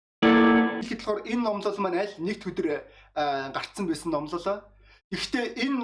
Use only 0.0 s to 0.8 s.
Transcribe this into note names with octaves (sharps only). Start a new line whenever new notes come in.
A#3 B3 E4 A4 D5